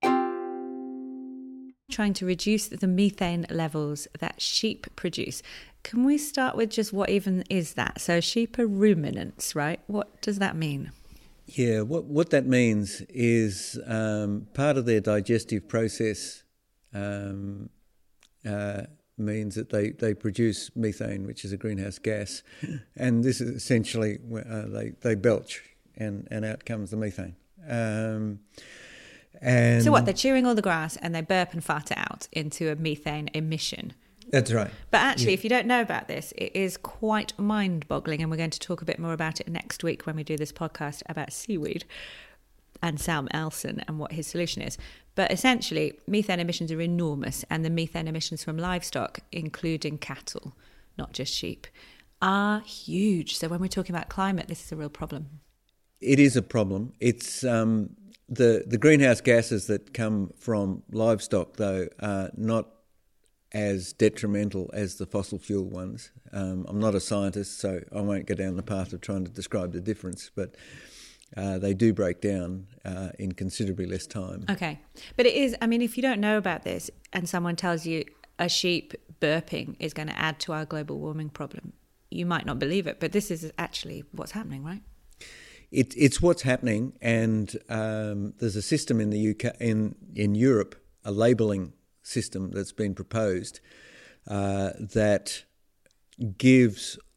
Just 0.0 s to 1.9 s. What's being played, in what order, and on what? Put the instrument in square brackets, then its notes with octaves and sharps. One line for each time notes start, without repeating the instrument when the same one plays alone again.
[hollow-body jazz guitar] C4 F4 G4 G5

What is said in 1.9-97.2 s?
trying to reduce the methane levels that sheep produce. Can we start with just what even is that? So, sheep are ruminants, right? What does that mean? Yeah, what, what that means is um, part of their digestive process um, uh, means that they, they produce methane, which is a greenhouse gas, and this is essentially uh, they they belch, and and out comes the methane. Um, and so what? They're chewing all the grass and they burp and fart it out into a methane emission. That's right. But actually, yeah. if you don't know about this, it is quite mind boggling. And we're going to talk a bit more about it next week when we do this podcast about seaweed and Sam Elsom and what his solution is. But essentially, methane emissions are enormous, and the methane emissions from livestock, including cattle, not just sheep, are huge. So when we're talking about climate, this is a real problem. It is a problem. It's um, the the greenhouse gases that come from livestock, though, are not as detrimental as the fossil fuel ones. Um, I'm not a scientist, so I won't go down the path of trying to describe the difference, but uh, they do break down uh, in considerably less time. Okay. But it is, I mean, if you don't know about this and someone tells you a sheep burping is going to add to our global warming problem, you might not believe it, but this is actually what's happening, right? It, it's what's happening, and um, there's a system in the UK, in in Europe, a labelling system that's been proposed uh, that gives